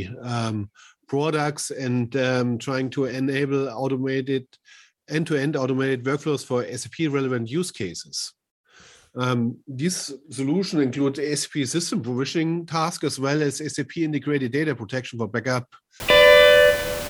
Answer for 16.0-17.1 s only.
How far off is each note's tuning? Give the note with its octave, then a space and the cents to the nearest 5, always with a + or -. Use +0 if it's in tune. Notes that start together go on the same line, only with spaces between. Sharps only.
B4 +30 D5 +0